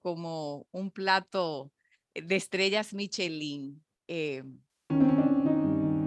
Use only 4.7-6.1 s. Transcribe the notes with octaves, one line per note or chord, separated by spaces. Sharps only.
D#3 C#4
C4
D#3 C#4
D4
D#3
D#3 D#4
G2
D#3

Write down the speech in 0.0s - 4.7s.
como un plato de estrellas Michelin. Eh,